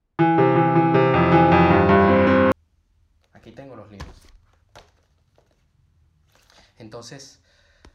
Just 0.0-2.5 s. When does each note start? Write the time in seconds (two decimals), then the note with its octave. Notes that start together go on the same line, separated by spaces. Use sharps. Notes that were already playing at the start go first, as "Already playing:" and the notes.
0.19 E3
0.38 C3
0.56 E3
0.75 E3
0.94 C3
1.14 F2
1.32 E3
1.52 F2
1.70 G2
1.89 G2
2.08 C4
2.27 C4